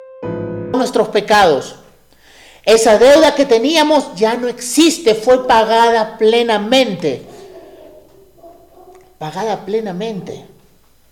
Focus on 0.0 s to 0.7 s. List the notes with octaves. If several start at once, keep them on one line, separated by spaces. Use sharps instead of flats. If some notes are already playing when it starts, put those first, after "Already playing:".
Already playing: C5
A1 G#2 F3 B4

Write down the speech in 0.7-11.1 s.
nuestros pecados esa deuda que teníamos ya no existe, fue pagada plenamente. Pagada plenamente.